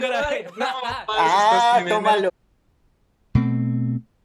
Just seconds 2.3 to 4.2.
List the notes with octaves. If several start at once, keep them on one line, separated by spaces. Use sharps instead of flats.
B2 A3 C4